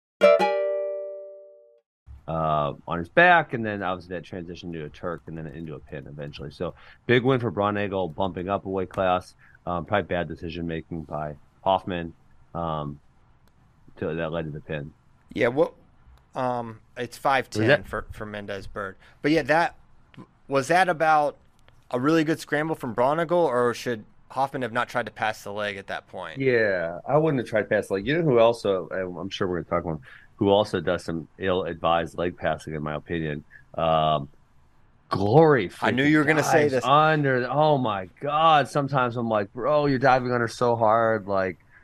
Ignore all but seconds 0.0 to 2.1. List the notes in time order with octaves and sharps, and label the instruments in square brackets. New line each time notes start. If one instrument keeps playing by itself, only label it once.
[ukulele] A#4 C5 D5 E5
G4 A#4 D5 G#5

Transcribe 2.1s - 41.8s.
uh, on his back, and then obviously that transitioned to a Turk and then into a pin eventually. So big win for Broadnagle, bumping up a weight class. Um, probably bad decision making by Hoffman um, to, that led to the pin. yeah, what? Um, it's five ten that- for for Mendez Byrd, but yeah, that was that about a really good scramble from Bronigal, or should Hoffman have not tried to pass the leg at that point? Yeah, I wouldn't have tried to pass the leg. you know who also I'm sure we're gonna talk about who also does some ill advised leg passing in my opinion. Um, Glory. I knew you were gonna say this. Under oh my god! Sometimes I'm like, bro, you're diving under so hard, like,